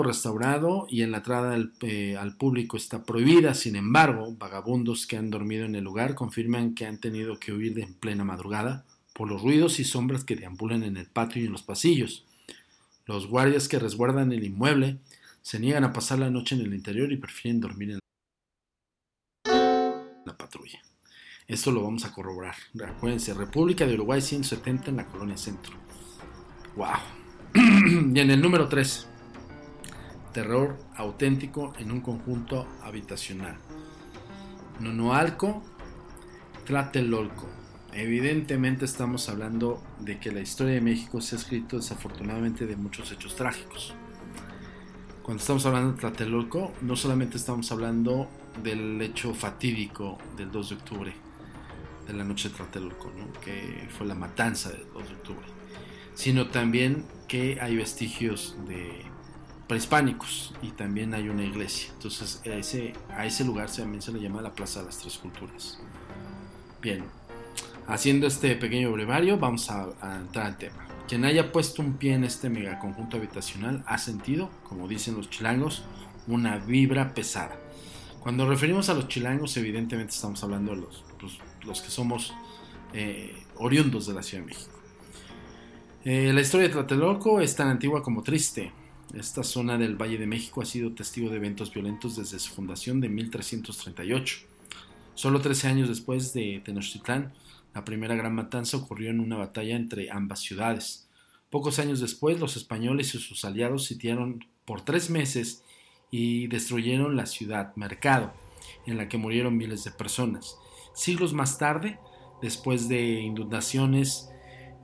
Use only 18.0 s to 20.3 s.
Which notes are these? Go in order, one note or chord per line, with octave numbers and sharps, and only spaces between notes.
C4 F#4 A4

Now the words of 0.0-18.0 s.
restaurado y en la entrada eh, al, público está prohibida, sin embargo, vagabundos que han dormido en el lugar confirman que han tenido que huir en plena madrugada por los ruidos y sombras que deambulan en el patio y en los pasillos. Los guardias que resguardan el inmueble se niegan a pasar la noche en el interior y prefieren dormir en